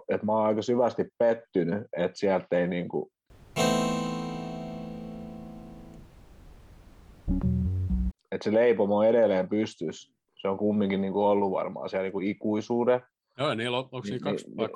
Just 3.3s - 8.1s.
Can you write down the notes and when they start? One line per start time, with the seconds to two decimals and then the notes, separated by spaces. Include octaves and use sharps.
3.56 E3 A3 B3 C4 D#4 C5
7.28 D1 F#3 C#4
7.43 E2 B2 F#3
7.65 F#2
7.90 F#1 B1 F#3